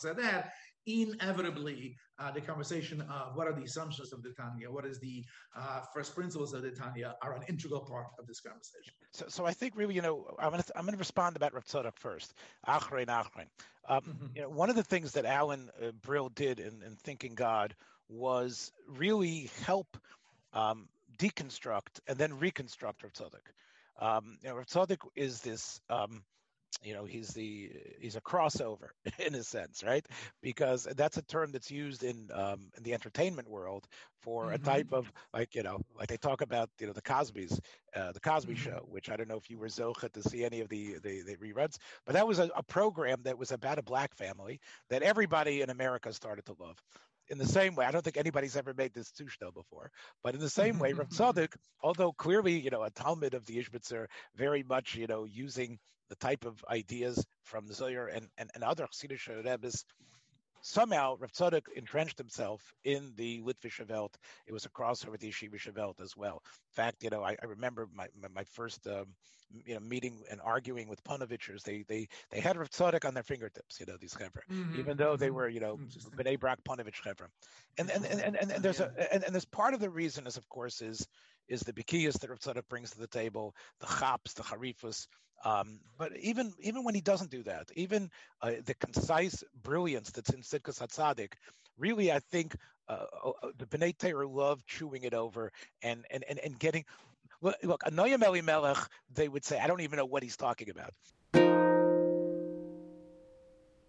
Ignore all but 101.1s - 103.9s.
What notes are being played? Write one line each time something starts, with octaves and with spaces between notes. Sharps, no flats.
F3 D#4 A#4